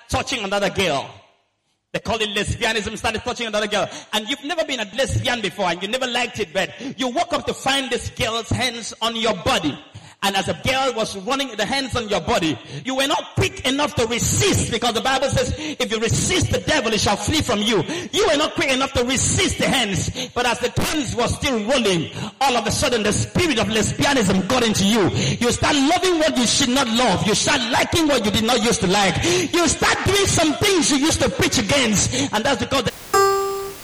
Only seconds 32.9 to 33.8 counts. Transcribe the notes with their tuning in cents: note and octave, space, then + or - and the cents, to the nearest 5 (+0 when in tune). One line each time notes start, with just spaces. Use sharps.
G4 +5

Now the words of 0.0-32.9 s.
touching another girl. They call it lesbianism, started touching another girl. And you've never been a lesbian before and you never liked it, but you woke up to find this girl's hands on your body. And as a girl was running the hands on your body, you were not quick enough to resist because the Bible says, if you resist the devil, he shall flee from you. You were not quick enough to resist the hands. But as the hands were still rolling, all of a sudden the spirit of lesbianism got into you. You start loving what you should not love. You start liking what you did not used to like. You start doing some things you used to preach against. And that's because